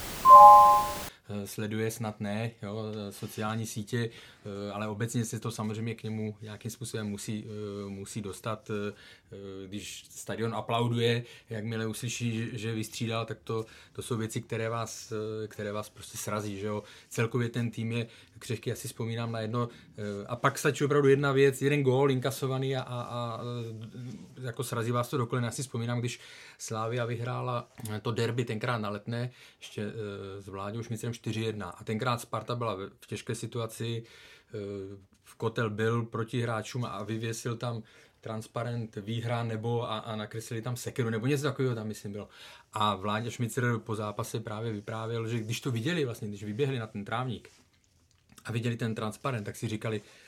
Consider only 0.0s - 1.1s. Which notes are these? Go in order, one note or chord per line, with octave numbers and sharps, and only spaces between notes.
D5 G#5 C6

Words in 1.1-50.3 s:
eh, sleduje, snad ne, jo, sociální sítě, eh, ale obecně se to samozřejmě k němu nějakým způsobem musí, eh, musí dostat, když stadion aplauduje, jakmile uslyší, že vystřídal, tak to, to jsou věci, které vás, které vás prostě srazí, že jo. Celkově ten tým je křehký, já si vzpomínám na jedno, a pak stačí opravdu jedna věc, jeden gól inkasovaný a, a, a jako srazí vás to do kolena. Já si vzpomínám, když Slávia vyhrála to derby tenkrát na letné, ještě e, s Vláďou Šmicem 4-1 a tenkrát Sparta byla v těžké situaci, v kotel byl proti hráčům a vyvěsil tam transparent výhra nebo a, a nakreslili tam sekeru nebo něco takového tam myslím bylo. A Vláďa Šmicer po zápase právě vyprávěl, že když to viděli vlastně, když vyběhli na ten trávník a viděli ten transparent, tak si říkali,